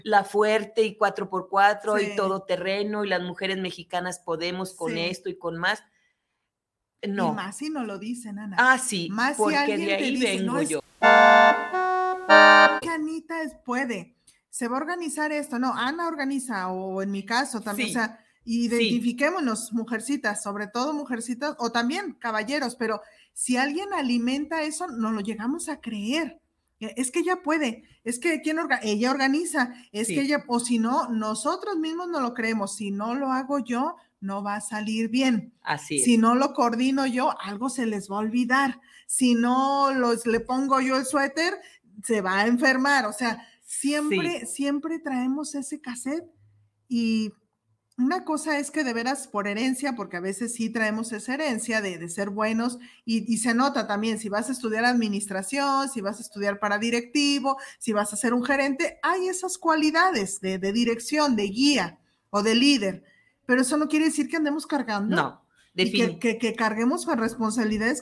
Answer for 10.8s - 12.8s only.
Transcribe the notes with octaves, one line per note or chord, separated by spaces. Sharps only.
G#3 A#3 F5 F#5 A5
F#4
G#3 D#4 D5 G5 A#5 F6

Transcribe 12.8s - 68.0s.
que Anita es- puede, se va a organizar esto, no, Ana organiza, o en mi caso también, Sí. o sea, identifiquémonos, mujercitas, sobre todo mujercitas, o también caballeros, pero si alguien alimenta eso, no lo llegamos a creer. Eh, Es que ella puede, es que ¿quién orga- ella organiza, es Sí. que ella, o si no, nosotros mismos no lo creemos, si no lo hago yo, no va a salir bien. Así es. Si no lo coordino yo, algo se les va a olvidar. Si no los, le pongo yo el suéter, se va a enfermar. O sea, siempre, siempre traemos ese cassette. Y una cosa es que de veras por herencia, porque a veces sí traemos esa herencia de, de ser buenos y, y se nota también si vas a estudiar administración, si vas a estudiar para directivo, si vas a ser un gerente, hay esas cualidades de, de dirección, de guía o de líder. Pero eso no quiere decir que andemos cargando. No, Y que, que- que carguemos con responsabilidades